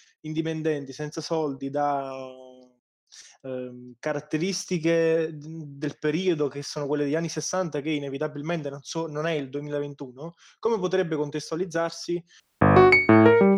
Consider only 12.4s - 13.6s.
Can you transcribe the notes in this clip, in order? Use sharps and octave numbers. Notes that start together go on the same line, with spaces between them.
G1
F#4
C#7
A2
A#4
G3